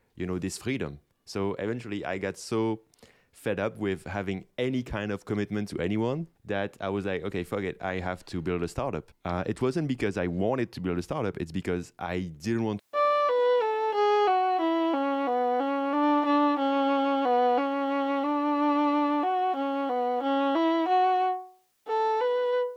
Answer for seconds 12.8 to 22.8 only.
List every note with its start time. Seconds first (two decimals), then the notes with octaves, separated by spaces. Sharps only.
12.95 D5
13.29 B4
13.62 A4
13.95 G#4
14.27 F#4
14.61 E4
14.94 C#4
15.27 B3
15.60 C#4
15.93 D4
16.25 D4
16.59 C#4
17.25 B3
17.57 C#4
18.24 D4
19.23 F#4
19.56 C#4
19.89 B3
20.23 C#4
20.55 E4
20.88 F#4
21.88 A4
22.21 B4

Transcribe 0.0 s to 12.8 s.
you know, this freedom. So eventually I got so fed up with having any kind of commitment to anyone that I was like, okay, fuck it, I have to build a startup. Uh, it wasn't because I wanted to build a startup, it's because I didn't want